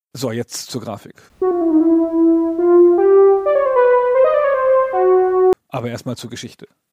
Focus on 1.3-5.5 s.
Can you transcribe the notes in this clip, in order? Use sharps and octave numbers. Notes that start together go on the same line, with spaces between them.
F#4
F4
E4
D#4
E4
F4
G4
D5
C#5
C5
B4
C5
D#5
D5
C#5
C5
F#4